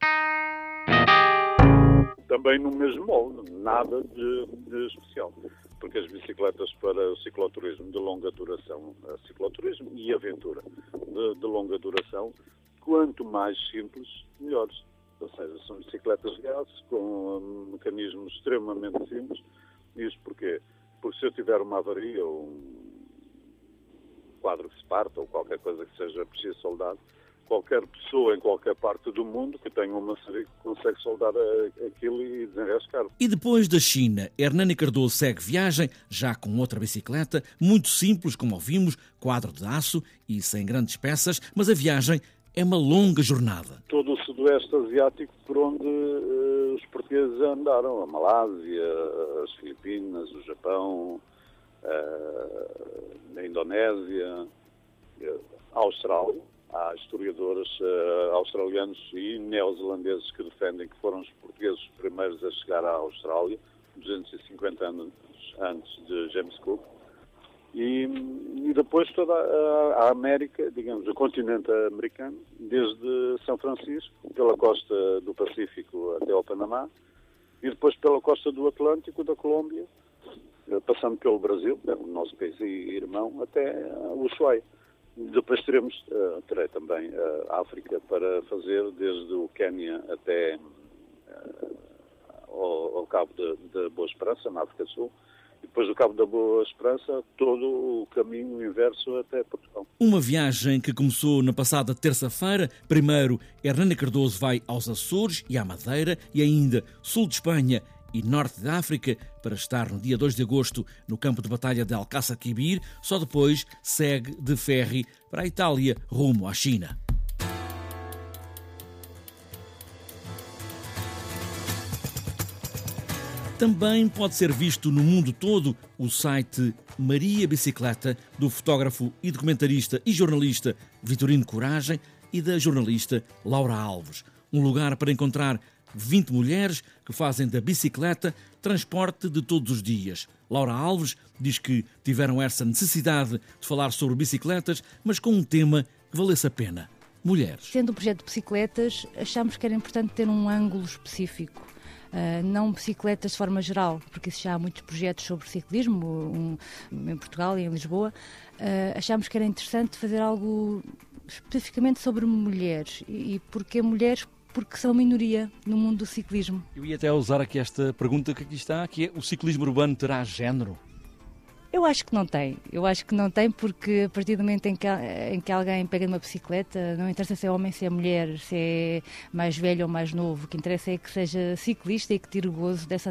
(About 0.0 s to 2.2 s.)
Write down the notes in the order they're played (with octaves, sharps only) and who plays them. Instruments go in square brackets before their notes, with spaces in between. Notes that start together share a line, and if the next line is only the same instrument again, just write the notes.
[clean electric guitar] D#4
E2 A#2 D#5
G4 G#4 D#5
[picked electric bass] A1 C#3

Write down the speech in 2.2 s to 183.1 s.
Também no mesmo molde, nada de, de, especial, porque as bicicletas para o cicloturismo de longa duração, cicloturismo e aventura de, de longa duração, quanto mais simples, melhores. Ou seja, são bicicletas de gases com mecanismos extremamente simples. Isto porquê? Porque se eu tiver uma avaria ou um quadro que se parta ou qualquer coisa que seja preciso soldar, qualquer pessoa em qualquer parte do mundo que tenha uma maçaria consegue soldar aquilo e desenrascar. E depois da China, Hernani Cardoso segue viagem, já com outra bicicleta, muito simples, como ouvimos, quadro de aço e sem grandes peças, mas a viagem é uma longa jornada. Todo o sudoeste asiático por onde uh, os portugueses andaram, a Malásia, as Filipinas, o Japão, uh, a Indonésia, a Austrália. Há historiadores uh, australianos e neozelandeses que defendem que foram os portugueses os primeiros a chegar à Austrália, 250 anos antes de James Cook. E, e depois toda a, a, América, digamos, o continente americano, desde São Francisco, pela costa do Pacífico até ao Panamá, e depois pela costa do Atlântico, da Colômbia, eh, passando pelo Brasil, é o nosso país irmão, até o Ushuaia. Depois teremos, uh, terei também uh, a África para fazer, desde o Quênia até uh, ao, ao, Cabo de Boa Esperança, na África do Sul, depois do Cabo da Boa Esperança, todo o caminho inverso até Portugal. Uma viagem que começou na passada terça-feira. Primeiro, Hernani Cardoso vai aos Açores e à Madeira e ainda sul de Espanha e norte da África para estar no dia 2 de agosto no campo de batalha de Alcácer Quibir. Só depois segue de ferry para a Itália rumo à China. Também pode ser visto no mundo todo o site Maria Bicicleta, do fotógrafo e documentarista e jornalista Vitorino Coragem e da jornalista Laura Alves. Um lugar para encontrar 20 mulheres que fazem da bicicleta transporte de todos os dias. Laura Alves diz que tiveram essa necessidade de falar sobre bicicletas, mas com um tema que valesse a pena. Mulheres. Sendo um projeto de bicicletas, achamos que era importante ter um ângulo específico Uh, não bicicletas de forma geral, porque já há muitos projetos sobre ciclismo um, em Portugal e em Lisboa. Uh, achámos que era interessante fazer algo especificamente sobre mulheres. E, e porque mulheres? Porque são minoria no mundo do ciclismo. Eu ia até usar aqui esta pergunta que aqui está, que é o ciclismo urbano terá género? Eu acho que não tem. Eu acho que não tem porque a partir do momento em que, em que alguém pega numa bicicleta, não interessa se é homem, se é mulher, se é mais velho ou mais novo, o que interessa é que seja ciclista e que tire gozo dessa